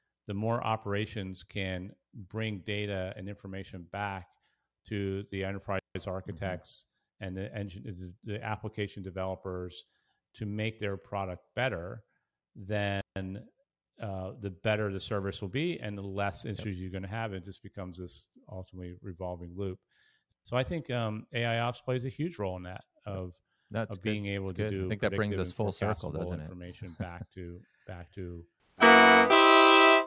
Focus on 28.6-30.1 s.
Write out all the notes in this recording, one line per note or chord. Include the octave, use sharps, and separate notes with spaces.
F#2 A#3 B3 E4 F#4 F#5
E4 G4 C5 D#5 E5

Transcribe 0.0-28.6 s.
the more operations can bring data and information back to the enterprise mm-hmm. architects mm-hmm. and the engine the application developers to make their product better then uh, the better the service will be and the less issues yep. you're going to have. It just becomes this ultimately revolving loop. So I think um, AI ops plays a huge role in that of That's of being able That's to good. do. I think that brings us full circle, doesn't it? Information back to back to